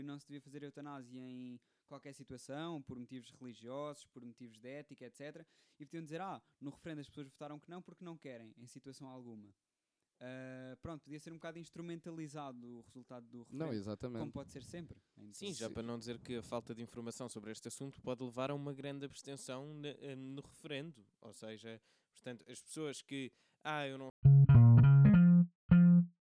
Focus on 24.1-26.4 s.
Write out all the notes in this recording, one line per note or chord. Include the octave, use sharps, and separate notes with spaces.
C#3
C#3
A#2
D#3
C#3
G#3
F3
F3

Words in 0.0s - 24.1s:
não se devia fazer eutanásia em qualquer situação, por motivos religiosos, por motivos de ética, etc. E podiam dizer, ah, no referendo as pessoas votaram que não porque não querem, em situação alguma. Ah, pronto, podia ser um bocado instrumentalizado o resultado do referendo, Não, exatamente. como pode ser sempre. em Sim, já para não dizer que a falta de informação sobre este assunto pode levar a uma grande abstenção eh, no referendo. Ou seja, portanto, as pessoas que, ah, eu não